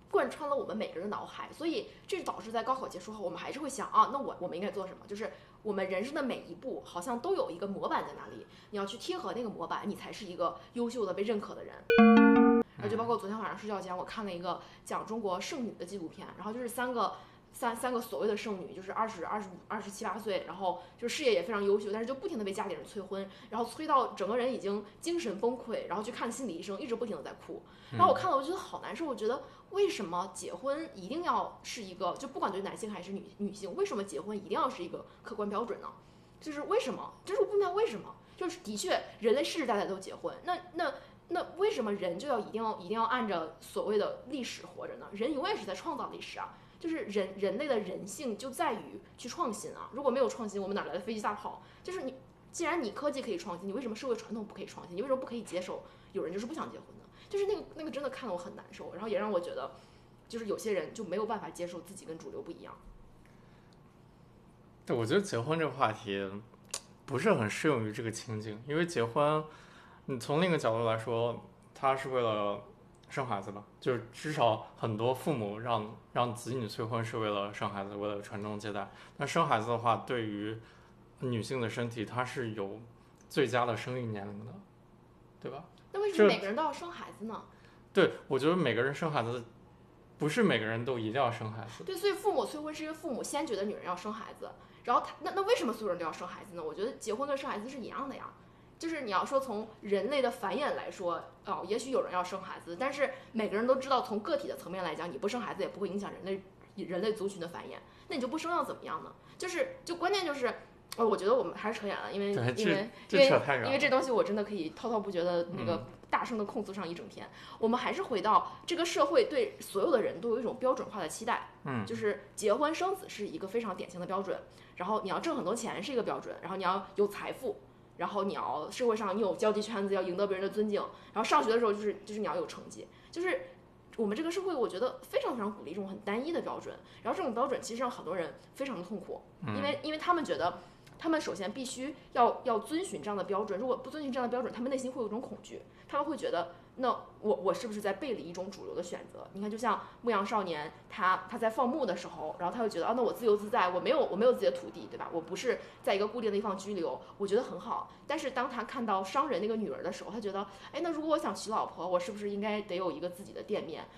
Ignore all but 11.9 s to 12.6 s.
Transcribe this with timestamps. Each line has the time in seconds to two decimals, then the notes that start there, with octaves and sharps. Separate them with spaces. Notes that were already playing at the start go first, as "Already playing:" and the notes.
Already playing: A#4
11.98 A3
12.17 C#4
12.36 A#3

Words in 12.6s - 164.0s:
而就包括昨天晚上睡觉前，我看了一个讲中国剩女的纪录片，然后就是三个三三个所谓的剩女，就是二十二十五、二十七八岁，然后就事业也非常优秀，但是就不停的被家里人催婚，然后催到整个人已经精神崩溃，然后去看心理医生，一直不停的在哭。然后我看了，我觉得好难受。我觉得为什么结婚一定要是一个，就不管对男性还是女女性，为什么结婚一定要是一个客观标准呢？就是为什么？就是我不明白为什么。就是的确，人类世世代代都结婚，那那那为什么人就要一定要一定要按着所谓的历史活着呢？人永远是在创造历史啊。就是人人类的人性就在于去创新啊！如果没有创新，我们哪来的飞机大炮？就是你，既然你科技可以创新，你为什么社会传统不可以创新？你为什么不可以接受有人就是不想结婚呢？就是那个那个真的看得我很难受，然后也让我觉得，就是有些人就没有办法接受自己跟主流不一样。对，我觉得结婚这个话题不是很适用于这个情景，因为结婚，你从另一个角度来说，它是为了。生孩子吧，就是至少很多父母让让子女催婚是为了生孩子，为了传宗接代。那生孩子的话，对于女性的身体，它是有最佳的生育年龄的，对吧？那为什么每个人都要生孩子呢？对，我觉得每个人生孩子，不是每个人都一定要生孩子。对，所以父母催婚是因为父母先觉得女人要生孩子，然后他那那为什么所有人都要生孩子呢？我觉得结婚跟生孩子是一样的呀。就是你要说从人类的繁衍来说，哦，也许有人要生孩子，但是每个人都知道，从个体的层面来讲，你不生孩子也不会影响人类人类族群的繁衍，那你就不生要怎么样呢？就是就关键就是，呃，我觉得我们还是扯远了，因为因为因为因为这东西我真的可以滔滔不绝的那个大声的控诉上一整天。我们还是回到这个社会对所有的人都有一种标准化的期待，嗯，就是结婚生子是一个非常典型的标准，然后你要挣很多钱是一个标准，然后你要有财富。然后你要社会上你有交际圈子，要赢得别人的尊敬。然后上学的时候就是就是你要有成绩，就是我们这个社会我觉得非常非常鼓励这种很单一的标准。然后这种标准其实让很多人非常的痛苦，因为因为他们觉得他们首先必须要要遵循这样的标准，如果不遵循这样的标准，他们内心会有一种恐惧，他们会觉得。那我我是不是在背离一种主流的选择？你看，就像牧羊少年，他他在放牧的时候，然后他就觉得啊，那我自由自在，我没有我没有自己的土地，对吧？我不是在一个固定的地方居留，我觉得很好。但是当他看到商人那个女儿的时候，他觉得，哎，那如果我想娶老婆，我是不是应该得有一个自己的店面？